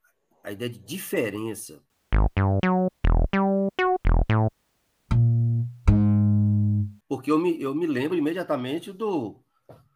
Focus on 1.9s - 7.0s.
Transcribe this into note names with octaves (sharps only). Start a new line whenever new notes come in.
G#1
G2
F#3
E1
G3
F#4
E1
A2
A#2
G#2